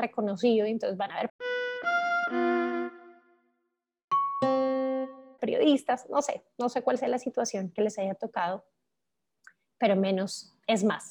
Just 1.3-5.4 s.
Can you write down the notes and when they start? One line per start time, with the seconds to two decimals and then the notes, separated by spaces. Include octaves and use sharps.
1.42 B4
1.85 F5 F6
2.30 B3 F4
4.12 C#6
4.42 C4